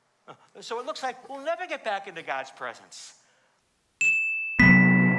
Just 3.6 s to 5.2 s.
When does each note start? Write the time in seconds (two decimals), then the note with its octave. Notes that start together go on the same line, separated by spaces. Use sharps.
4.01 E7
4.60 C3 F#3 B3 B6